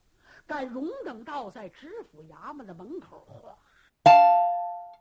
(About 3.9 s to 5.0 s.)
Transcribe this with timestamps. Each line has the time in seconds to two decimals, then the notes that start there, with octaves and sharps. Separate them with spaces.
4.06 F5 A5